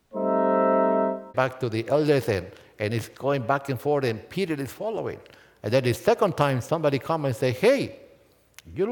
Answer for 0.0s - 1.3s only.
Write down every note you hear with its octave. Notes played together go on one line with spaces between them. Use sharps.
G3 A3 C4 D#4 C5 E5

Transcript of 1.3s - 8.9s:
back to the elders and, and it's going back and forth and Peter is following. And then the second time somebody come and say, hey, you